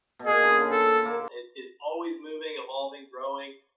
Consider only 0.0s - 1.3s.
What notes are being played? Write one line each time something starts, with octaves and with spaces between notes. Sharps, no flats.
B2
A#2 G#4
D3
C#3
D3
D3 A4
A#3